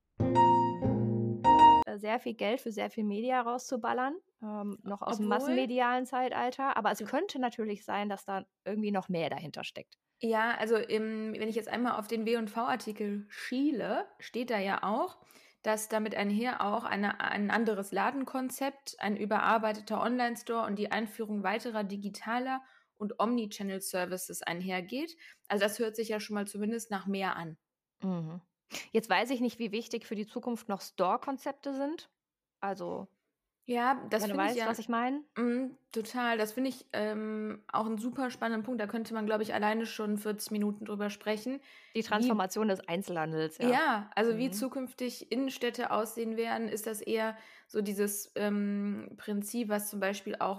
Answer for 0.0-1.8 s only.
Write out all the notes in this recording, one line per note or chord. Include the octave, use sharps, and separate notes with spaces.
A#2 F3 C4
A#5
A#2 G#3 C4
D#2 D#3 C4 A#5
A#5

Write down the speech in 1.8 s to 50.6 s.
äh, sehr viel Geld für sehr viel Media rauszuballern ähm, noch aus Obwohl, dem massenmedialen Zeitalter. Aber es könnte natürlich sein, dass da irgendwie noch mehr dahinter steckt. Ja, also im, wenn ich jetzt einmal auf den W&V-Artikel schiele, steht da ja auch, dass damit einher auch eine, ein anderes Ladenkonzept, ein überarbeiteter Online-Store und die Einführung weiterer digitaler und Omnichannel-Services einhergeht. Also das hört sich ja schon mal zumindest nach mehr an. Mhm. Jetzt weiß ich nicht, wie wichtig für die Zukunft noch Store-Konzepte sind. Also ja, das finde ich ja, was ich meine. Mm, total, das finde ich ähm, auch einen super spannenden Punkt. Da könnte man, glaube ich, alleine schon 40 Minuten drüber sprechen. Die Transformation wie, des Einzelhandels. Ja, ja also mhm. wie zukünftig Innenstädte aussehen werden, ist das eher so dieses ähm, Prinzip, was zum Beispiel auch